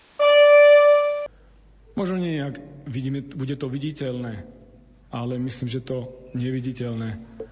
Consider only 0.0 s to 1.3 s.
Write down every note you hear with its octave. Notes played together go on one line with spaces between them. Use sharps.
D5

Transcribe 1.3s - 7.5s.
Možno nie, ak vidíme, bude to viditeľné, ale myslím, že to neviditeľné